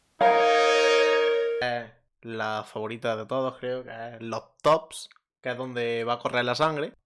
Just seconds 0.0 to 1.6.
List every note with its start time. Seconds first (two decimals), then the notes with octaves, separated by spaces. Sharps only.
0.21 D#4 A#4 C#5 F5 A#5